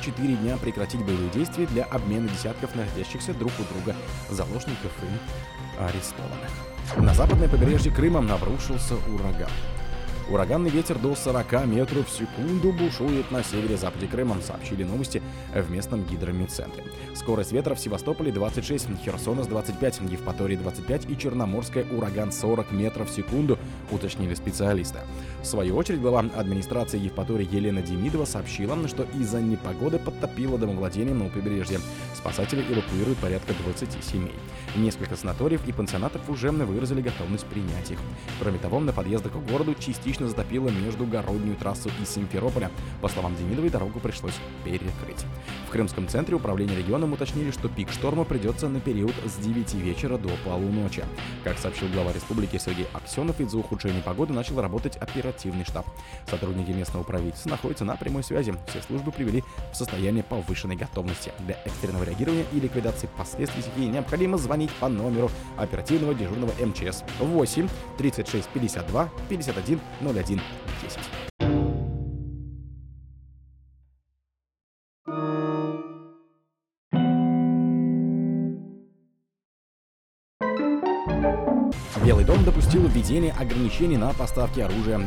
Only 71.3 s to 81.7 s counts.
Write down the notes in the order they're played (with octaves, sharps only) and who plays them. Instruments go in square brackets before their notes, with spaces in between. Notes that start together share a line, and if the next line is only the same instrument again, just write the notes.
[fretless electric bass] C2 G2 A#2 D3
[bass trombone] D#3 [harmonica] F#3 D5 D#6 [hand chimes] E4
[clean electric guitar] E3 G3 B3 C5 D5 F#5
[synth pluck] A3 C5 B5 B6
D4 E6
F#4 G5 A#5
A#1 E2 A3 D4 G#5
G#4 A4 D5 G5
A3 B3 C#4 D4